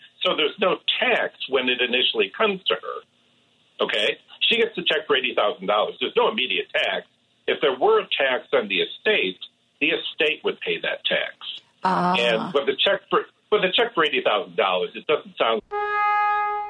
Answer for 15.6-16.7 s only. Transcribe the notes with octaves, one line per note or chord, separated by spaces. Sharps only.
G#4